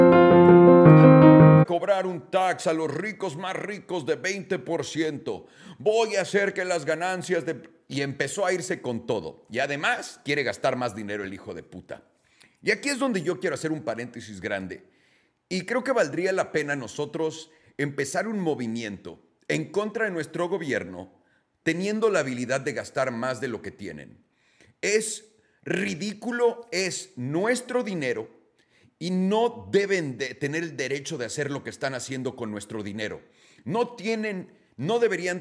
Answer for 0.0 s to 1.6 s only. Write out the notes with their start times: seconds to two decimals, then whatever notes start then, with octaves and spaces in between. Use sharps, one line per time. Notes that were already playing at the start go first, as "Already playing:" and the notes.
Already playing: F3 C4
0.12 F4
0.31 F3
0.49 F3
0.67 C4
0.85 D#3
1.03 C4
1.22 D#4
1.40 D#3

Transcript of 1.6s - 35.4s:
cobrar un tax a los ricos más ricos de 20%. Voy a hacer que las ganancias de... Y empezó a irse con todo. Y además quiere gastar más dinero el hijo de puta. Y aquí es donde yo quiero hacer un paréntesis grande. Y creo que valdría la pena nosotros empezar un movimiento en contra de nuestro gobierno teniendo la habilidad de gastar más de lo que tienen. Es ridículo, es nuestro dinero y no deben de tener el derecho de hacer lo que están haciendo con nuestro dinero. No tienen, no deberían